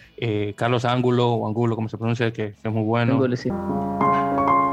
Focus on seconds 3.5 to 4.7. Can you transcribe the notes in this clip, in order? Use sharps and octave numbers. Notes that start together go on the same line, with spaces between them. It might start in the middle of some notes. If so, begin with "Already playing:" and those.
Already playing: F2 G3
C#3
C#3 C6
C#4
C#6
C6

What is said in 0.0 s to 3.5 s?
eh, Carlos Ángulo, o Angulo, como se pronuncia, que, es muy bueno.